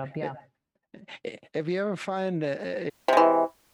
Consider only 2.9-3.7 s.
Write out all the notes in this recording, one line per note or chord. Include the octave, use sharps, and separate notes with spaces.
C3 E3 G#3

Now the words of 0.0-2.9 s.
up. Yeah. If you ever find a,